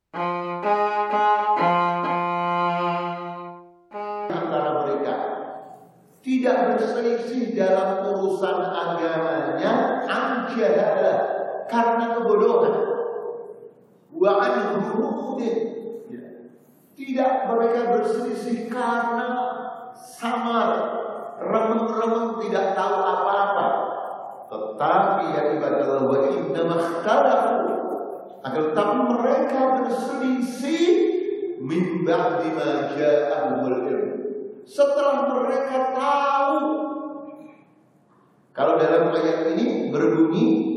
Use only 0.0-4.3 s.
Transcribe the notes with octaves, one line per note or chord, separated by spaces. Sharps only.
F3
G#3
G#3
F3
F3
G#3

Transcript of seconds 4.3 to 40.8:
antara mereka. Tidak berselisih dalam urusan agamanya, anjadah karena kebodohan. Wa anhumudin. Tidak mereka berselisih karena samar, remeng-remeng tidak tahu apa-apa. Tetapi ya ibadah wa inna makhtalafu akan tetapi mereka berselisih min ba'di ma ja'ahumul ilm. Setelah mereka tahu kalau dalam ayat ini berbunyi